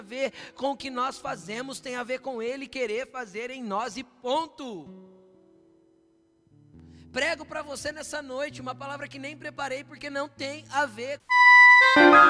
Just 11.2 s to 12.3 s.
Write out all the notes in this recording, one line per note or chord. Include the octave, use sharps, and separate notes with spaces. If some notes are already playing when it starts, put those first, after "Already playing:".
B5
C5
D4 F4 G5
F5 D#6 G#6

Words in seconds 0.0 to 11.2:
ver com o que nós fazemos, tem a ver com Ele querer fazer em nós e ponto prego para você nessa noite uma palavra que nem preparei porque não tem a ver